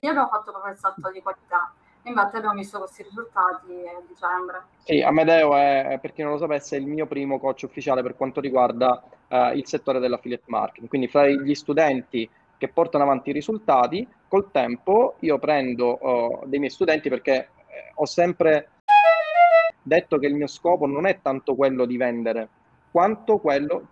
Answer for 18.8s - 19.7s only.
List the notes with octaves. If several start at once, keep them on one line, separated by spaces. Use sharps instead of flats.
G#5
E5
D#5
F5
E5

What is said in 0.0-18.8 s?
Lì abbiamo fatto proprio il salto di qualità. Infatti abbiamo visto questi risultati a dicembre. Sì, Amedeo è, per chi non lo sapesse, il mio primo coach ufficiale per quanto riguarda uh, il settore dell'affiliate marketing. Quindi fra gli studenti che portano avanti i risultati, col tempo io prendo uh, dei miei studenti perché eh, ho sempre